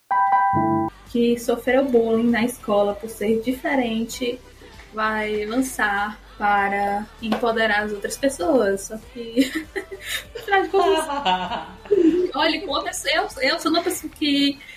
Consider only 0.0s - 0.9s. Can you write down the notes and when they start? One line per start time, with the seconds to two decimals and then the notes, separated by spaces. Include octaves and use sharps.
0.11 G5 B5
0.32 G5 B5
0.53 G2 D3 A3 E4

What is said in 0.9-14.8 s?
que sofreu bullying na escola por ser diferente vai lançar para empoderar as outras pessoas. Só que. olha, pessoa- eu, eu sou uma pessoa que